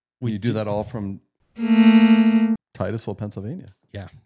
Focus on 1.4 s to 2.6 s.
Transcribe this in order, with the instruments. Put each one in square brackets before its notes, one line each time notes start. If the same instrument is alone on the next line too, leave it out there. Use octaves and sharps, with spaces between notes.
[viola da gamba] A3 A#3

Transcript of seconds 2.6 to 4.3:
Titusville, Pennsylvania. yeah